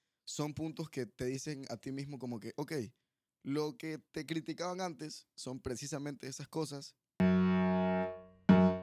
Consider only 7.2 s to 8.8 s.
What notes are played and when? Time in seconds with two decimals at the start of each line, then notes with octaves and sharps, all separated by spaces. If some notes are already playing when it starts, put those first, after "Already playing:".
Already playing: F#2
8.49 F#2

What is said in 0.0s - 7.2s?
son puntos que te dicen a ti mismo como que, ok, lo que te criticaban antes son precisamente esas cosas